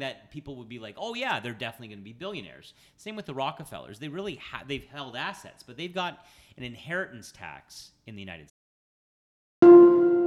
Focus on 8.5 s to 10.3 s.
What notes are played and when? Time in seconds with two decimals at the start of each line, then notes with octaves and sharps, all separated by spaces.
9.62 F4